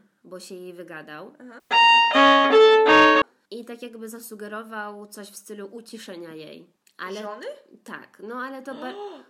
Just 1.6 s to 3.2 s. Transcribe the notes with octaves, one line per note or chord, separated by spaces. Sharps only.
A#5
C#4 D#5
A4 A5
D#4 C#5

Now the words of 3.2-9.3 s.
I tak jakby zasugerował coś w stylu uciszenia jej. Ale Żony? tak, no ale to